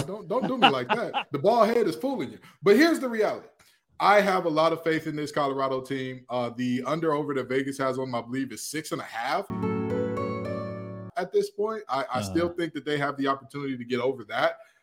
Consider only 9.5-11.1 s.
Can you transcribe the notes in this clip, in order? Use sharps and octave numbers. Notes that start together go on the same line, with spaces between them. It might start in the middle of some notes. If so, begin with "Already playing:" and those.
Already playing: A2 F#3 C#4
A4
B4
C#5
D5